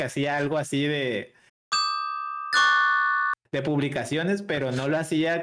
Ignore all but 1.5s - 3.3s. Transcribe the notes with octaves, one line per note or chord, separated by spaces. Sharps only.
D6 D#6 G6 E7
C#6 D6 F#6 A6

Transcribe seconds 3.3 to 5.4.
de publicaciones, pero no lo hacía